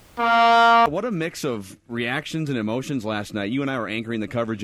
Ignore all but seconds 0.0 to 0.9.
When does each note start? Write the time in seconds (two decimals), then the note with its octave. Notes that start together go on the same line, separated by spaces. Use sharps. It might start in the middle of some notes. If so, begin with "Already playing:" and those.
0.17 A#3